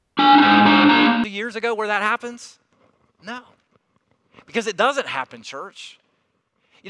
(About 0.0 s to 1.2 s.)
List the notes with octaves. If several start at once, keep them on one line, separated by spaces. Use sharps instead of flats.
D4 G#5
A#5
G#2 G#5
D4 A#5
A#3 A#5